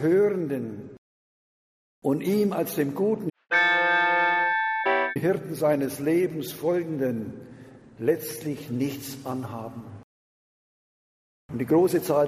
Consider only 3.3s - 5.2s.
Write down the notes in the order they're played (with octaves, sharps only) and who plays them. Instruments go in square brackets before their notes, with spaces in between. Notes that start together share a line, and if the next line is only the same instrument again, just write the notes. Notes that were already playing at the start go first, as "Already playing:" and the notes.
[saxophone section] E3 F3 C5 [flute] A5 [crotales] G6 A6 C#7
[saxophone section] B3 E4 G4 [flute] C#5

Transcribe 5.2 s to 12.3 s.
Hirten seines Lebens folgenden letztlich nichts anhaben. Und die große Zahl